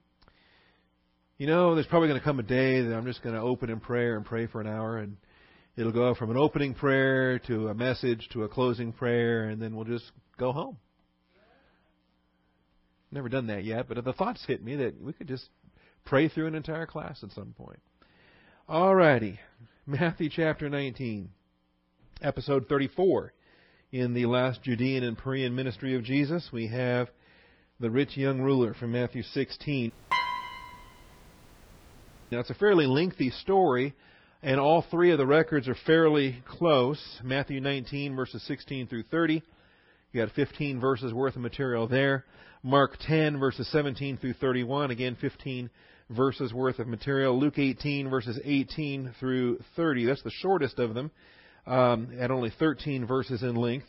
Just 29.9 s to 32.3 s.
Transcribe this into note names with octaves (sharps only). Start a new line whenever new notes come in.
B5 C6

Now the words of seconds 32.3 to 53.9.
Now, it's a fairly lengthy story, and all three of the records are fairly close. Matthew 19 verses 16 through 30. You got 15 verses worth of material there. Mark 10 verses 17 through 31. Again, 15 verses worth of material. Luke 18 verses 18 through 30. That's the shortest of them. Um, at only 13 verses in length.